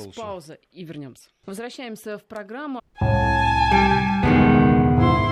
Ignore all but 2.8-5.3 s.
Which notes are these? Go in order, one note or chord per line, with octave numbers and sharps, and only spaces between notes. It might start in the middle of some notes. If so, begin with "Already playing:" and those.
C2 A2 G#5 A5
G3
E1 C#2 D3 D#3 G#3 B3
G#2 E4 C6